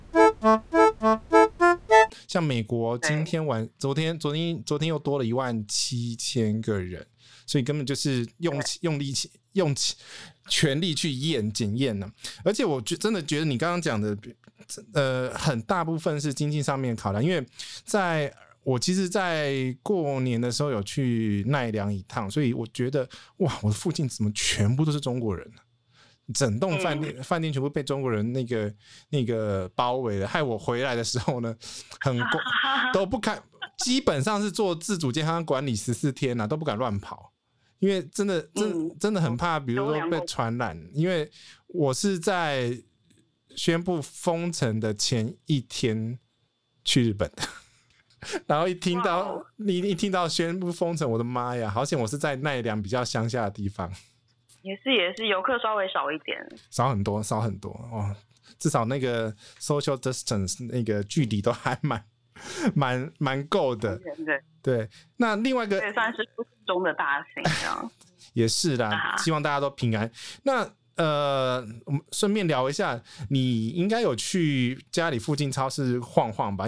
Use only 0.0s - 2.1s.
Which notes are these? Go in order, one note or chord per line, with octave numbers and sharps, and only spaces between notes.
E4 A4
A3
E4 A4
A3
E4 A4
F4
A4 E5 A5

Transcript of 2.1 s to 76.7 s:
像美国，今天晚昨天昨天昨天又多了一万七千个人，所以根本就是用用力气用全力去验检验呢。而且我觉真的觉得你刚刚讲的，呃，很大部分是经济上面考量，因为在。我其实，在过年的时候有去奈良一趟，所以我觉得哇，我的附近怎么全部都是中国人？整栋饭店饭店全部被中国人那个那个包围了，害我回来的时候呢，很都不敢，基本上是做自主健康管理十四天呐，都不敢乱跑，因为真的真真的很怕，比如说被传染。因为我是在宣布封城的前一天去日本的。然后一听到你一听到宣布封城，我的妈呀！好险我是在奈良比较乡下的地方，也是也是游客稍微少一点，少很多少很多哦，至少那个 social distance 那个距离都还蛮 蛮蛮够的，对对。那另外一个也算是中的大型，这样也是啦，希望大家都平安。那。呃，我们顺便聊一下，你应该有去家里附近超市晃晃吧？